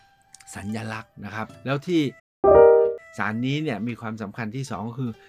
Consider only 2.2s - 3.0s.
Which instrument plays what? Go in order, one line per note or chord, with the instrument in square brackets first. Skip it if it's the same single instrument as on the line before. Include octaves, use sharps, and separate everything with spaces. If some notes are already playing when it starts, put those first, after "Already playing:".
[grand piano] G4
D#5
D5
A#4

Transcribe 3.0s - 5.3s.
ศาลนี้เนี่ยมีความสำคัญที่ 2 คือ